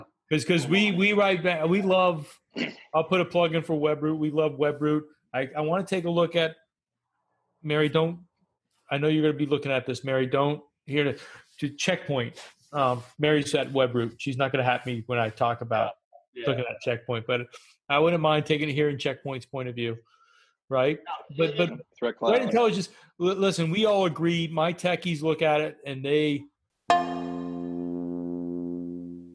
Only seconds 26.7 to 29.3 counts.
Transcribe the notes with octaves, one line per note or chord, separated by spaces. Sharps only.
F2 F4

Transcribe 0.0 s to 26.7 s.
because we we write back, we love I'll put a plug in for WebRoot. We love WebRoot. I, I want to take a look at Mary. Don't I know you're going to be looking at this, Mary? Don't here to to checkpoint. Um, Mary's at WebRoot. She's not going to have me when I talk about yeah. looking at checkpoint, but I wouldn't mind taking it here in checkpoint's point of view, right? But but threat, threat intelligence. Listen, we all agree. My techies look at it and they